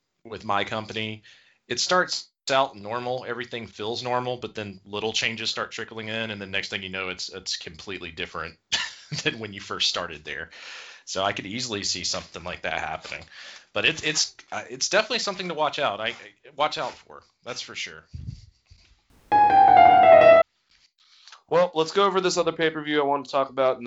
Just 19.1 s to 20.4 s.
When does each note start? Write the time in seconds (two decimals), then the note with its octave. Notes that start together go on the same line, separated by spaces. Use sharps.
19.32 G#5
19.50 G5
19.68 F#5
19.77 F5
19.85 F#5
20.03 E5
20.12 D#5
20.21 E5